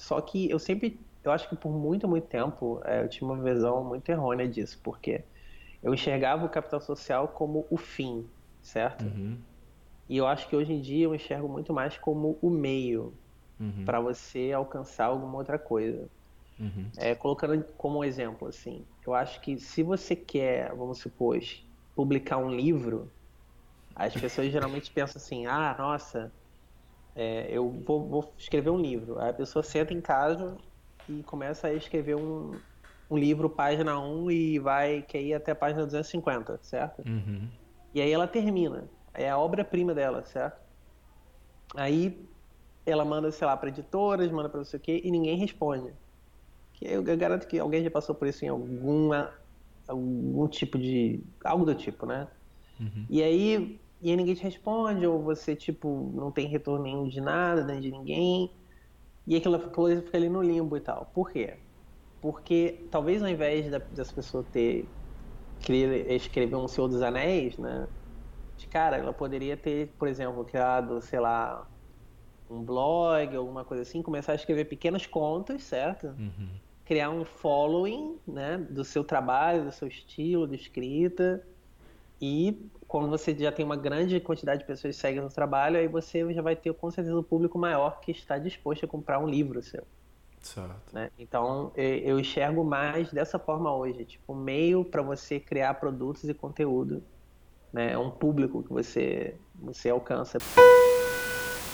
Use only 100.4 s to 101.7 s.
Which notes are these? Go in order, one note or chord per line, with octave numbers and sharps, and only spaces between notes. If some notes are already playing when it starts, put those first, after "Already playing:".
B4